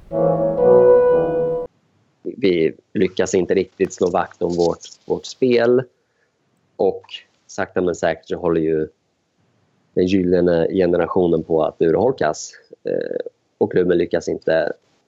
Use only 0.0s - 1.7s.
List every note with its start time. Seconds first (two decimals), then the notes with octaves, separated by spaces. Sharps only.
0.12 G#2 E3 A#3 C#5
0.59 B2 F#3 A#3 B4
1.06 E2 D#3 A#3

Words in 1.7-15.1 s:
vi lyckas inte riktigt slå vakt om vårt, vårt spel och sakta men säkert så håller ju den gyllene generationen på att urholkas. Eh, och klubben lyckas inte